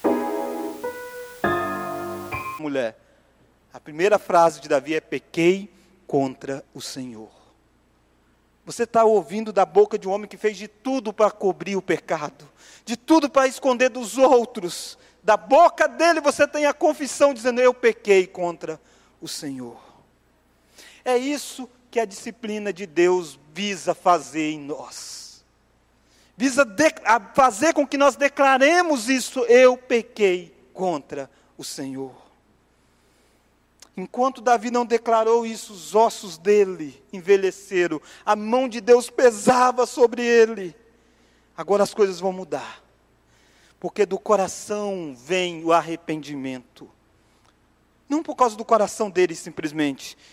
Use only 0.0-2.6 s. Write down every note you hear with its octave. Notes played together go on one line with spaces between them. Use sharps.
B3 D#4 E4 G4 G#4 C#5
B4
G1 F4 E5 D#6 G#6 A6
C6 D7 D#7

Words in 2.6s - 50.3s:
mulher. A primeira frase de Davi é pequei contra o Senhor. Você está ouvindo da boca de um homem que fez de tudo para cobrir o pecado, de tudo para esconder dos outros. Da boca dele você tem a confissão dizendo: Eu pequei contra o Senhor. É isso que a disciplina de Deus visa fazer em nós visa fazer com que nós declaremos isso: eu pequei contra o Senhor. Enquanto Davi não declarou isso, os ossos dele envelheceram, a mão de Deus pesava sobre ele. Agora as coisas vão mudar, porque do coração vem o arrependimento. Não por causa do coração dele simplesmente,